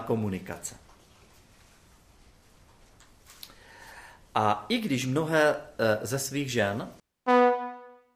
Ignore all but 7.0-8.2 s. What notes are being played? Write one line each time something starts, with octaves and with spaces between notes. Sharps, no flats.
B3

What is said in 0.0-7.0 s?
komunikace. A i když mnohé eh, ze svých žen,